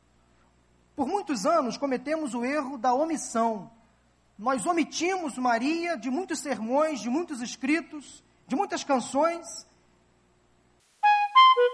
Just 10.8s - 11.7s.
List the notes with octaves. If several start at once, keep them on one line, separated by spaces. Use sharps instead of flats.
G#5
C6
B4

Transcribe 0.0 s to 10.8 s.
Por muitos anos cometemos o erro da omissão. Nós omitimos Maria de muitos sermões, de muitos escritos, de muitas canções,